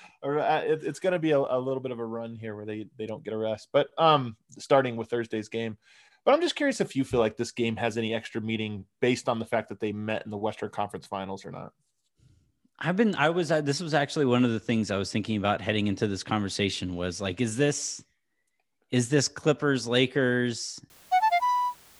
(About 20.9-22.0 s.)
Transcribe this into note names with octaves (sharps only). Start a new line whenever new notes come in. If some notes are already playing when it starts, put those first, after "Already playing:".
F#5
A5
F5
B5